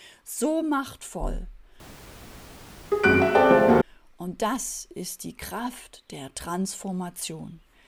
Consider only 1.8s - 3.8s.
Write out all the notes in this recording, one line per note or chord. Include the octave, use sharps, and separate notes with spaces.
G#4
G#1 F#2 F#4 F#6 D7
E5
C4 G#4 A4 D5 G5
F3
D#2 A#3 F#4 A4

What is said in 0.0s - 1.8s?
so machtvoll.